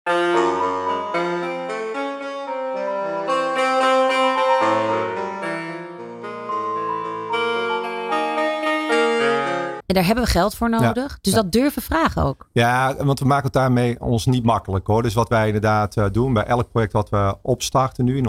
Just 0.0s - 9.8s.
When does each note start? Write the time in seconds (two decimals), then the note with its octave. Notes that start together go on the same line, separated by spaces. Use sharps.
0.06 F3 A5
0.33 F#2 A#5
0.60 F#2 B5
0.86 G#3 B5
1.13 F3
1.41 C4
1.67 A3
1.94 C#4
2.21 C#4
2.47 C4 A#5
2.74 G3
2.87 B5
3.01 E3
3.27 C4 C#6
3.55 C4
3.68 C6
3.81 C4
4.08 C4 B5
4.15 C6
4.23 B5
4.35 C4 A5
4.49 A#5
4.61 A2
4.88 F#2 A#5
5.15 G3
5.42 E3
5.69 F3
5.96 A#2
6.22 G#3
6.49 A2 C6
6.76 E3
6.89 B5
7.03 A2
7.29 A#3 A#5
7.56 F#3
7.69 A5
7.83 A#3
8.09 D#4 G#5
8.36 D#4
8.63 D#4
8.90 A#3 G#5
9.17 C#3
9.31 G#5
9.44 F3